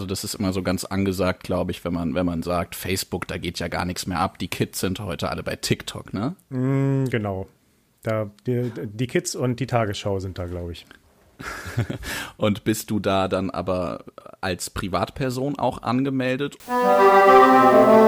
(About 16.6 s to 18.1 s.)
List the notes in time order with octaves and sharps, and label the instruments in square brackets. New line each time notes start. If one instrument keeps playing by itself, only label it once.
[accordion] B3
G3
G4
G4
C4
C4
B2
A3
A3